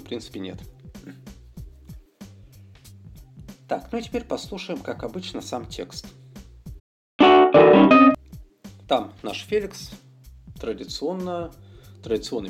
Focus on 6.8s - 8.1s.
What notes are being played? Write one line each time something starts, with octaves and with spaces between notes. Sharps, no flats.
D4 F#4 F#5
D3 E3 F#4 A#4 D5
G3 C#4 D#4
C4 C#4 D#5